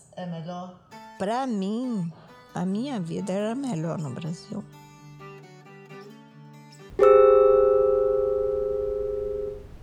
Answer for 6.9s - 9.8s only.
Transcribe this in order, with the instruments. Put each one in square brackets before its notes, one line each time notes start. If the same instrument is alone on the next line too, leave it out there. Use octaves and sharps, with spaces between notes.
[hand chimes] G4 G#4 C5 E6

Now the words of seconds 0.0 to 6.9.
é melhor? Para mim, a minha vida era melhor no Brasil.